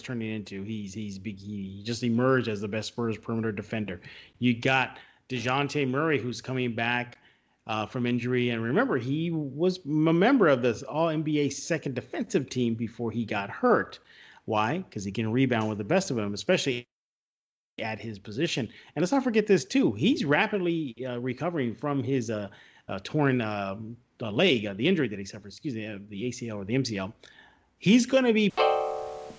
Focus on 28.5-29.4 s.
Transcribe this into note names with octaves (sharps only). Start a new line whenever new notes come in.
F#4 A4 C5 D5 D#5 G5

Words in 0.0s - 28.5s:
turning into. He's he's he just emerged as the best Spurs perimeter defender. You got Dejounte Murray, who's coming back uh, from injury, and remember he was a member of this All NBA second defensive team before he got hurt. Why? Because he can rebound with the best of them, especially at his position. And let's not forget this too. He's rapidly uh, recovering from his uh, uh torn um, the leg, uh, the injury that he suffered, excuse me, uh, the ACL or the MCL, he's going to be